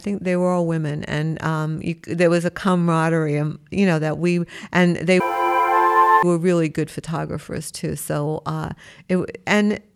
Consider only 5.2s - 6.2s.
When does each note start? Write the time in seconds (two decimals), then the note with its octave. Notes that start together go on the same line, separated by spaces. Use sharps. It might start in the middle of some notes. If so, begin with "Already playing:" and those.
Already playing: F4 A4 C5 G5 B5
5.69 A5 C6